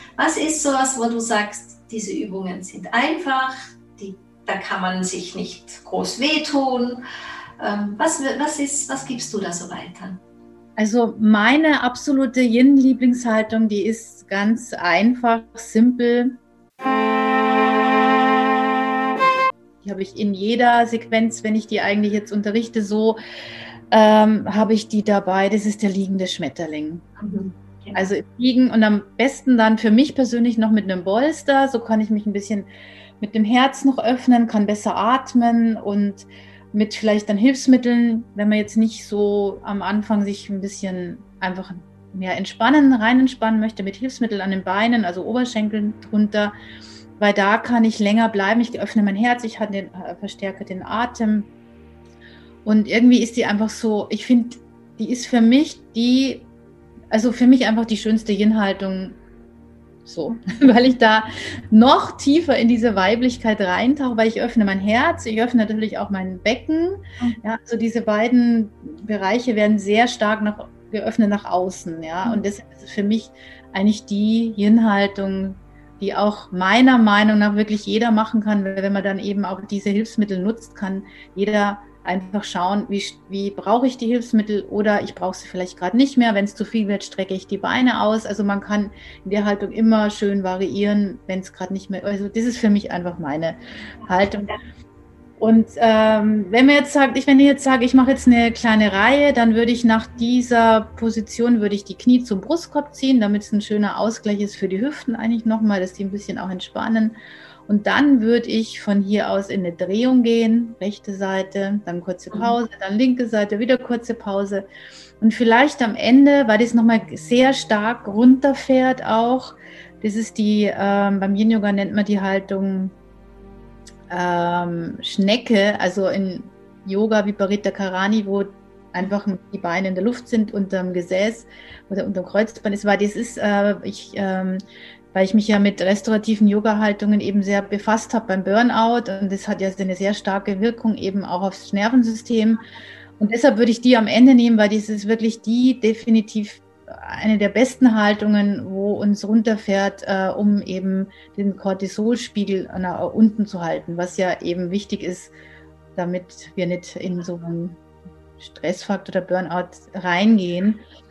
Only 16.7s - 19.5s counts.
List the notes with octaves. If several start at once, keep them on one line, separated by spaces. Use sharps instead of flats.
A3 C4
C5